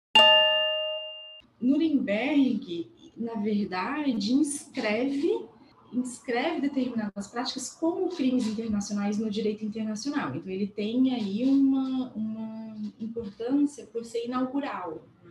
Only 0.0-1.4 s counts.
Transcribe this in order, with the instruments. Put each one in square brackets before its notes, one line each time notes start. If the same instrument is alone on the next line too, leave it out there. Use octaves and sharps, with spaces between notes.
[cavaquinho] D#5 A5 [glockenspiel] F7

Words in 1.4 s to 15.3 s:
Nuremberg, na verdade, inscreve inscreve determinadas práticas como crimes internacionais no direito internacional. Então, ele tem aí uma, uma importância por ser inaugural.